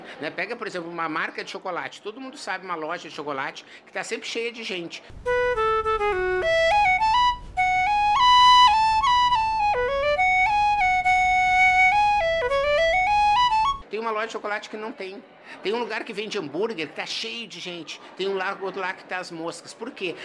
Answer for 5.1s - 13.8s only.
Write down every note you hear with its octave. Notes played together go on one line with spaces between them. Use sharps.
B4
A4
A4
G#4
F#4
E5
G#5
F#5
A5
B5
F#5
G#5
C#6
B5
G#5
A5
C#6
B5
B5
A5
G#5
B4
C#5
D5
F#5
A5
G#5
G#5
F#5
F#5
G#5
E5
B4
C#5
D5
E5
F#5
G#5
B5
A5
C#6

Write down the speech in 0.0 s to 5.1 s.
né, pega, por exemplo, uma marca de chocolate. Todo mundo sabe uma loja de chocolate que está sempre cheia de gente.